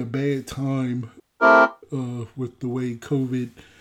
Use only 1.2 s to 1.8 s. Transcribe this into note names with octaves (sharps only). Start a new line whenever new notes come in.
A3 C4 E4 G4 A#4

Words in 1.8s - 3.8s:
uh, with the way COVID